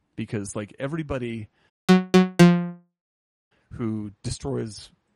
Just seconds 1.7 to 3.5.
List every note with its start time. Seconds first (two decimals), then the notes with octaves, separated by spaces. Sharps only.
1.89 F#3
2.14 F#3
2.39 F3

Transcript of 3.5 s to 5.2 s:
who destroys